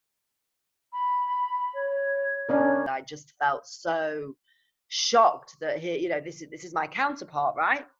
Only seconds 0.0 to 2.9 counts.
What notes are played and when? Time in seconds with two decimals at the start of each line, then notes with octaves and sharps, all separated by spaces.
0.93 B5
1.74 C#5
2.49 C#4 D4 A#4 C#5